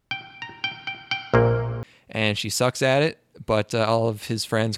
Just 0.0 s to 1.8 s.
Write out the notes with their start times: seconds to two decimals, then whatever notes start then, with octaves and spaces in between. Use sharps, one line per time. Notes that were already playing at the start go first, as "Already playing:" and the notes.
0.11 G5
0.42 A#5
0.64 G5
0.87 G5
1.11 G5
1.34 A#1 A#2 A#3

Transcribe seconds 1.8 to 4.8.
and she sucks at it, but uh, all of his friends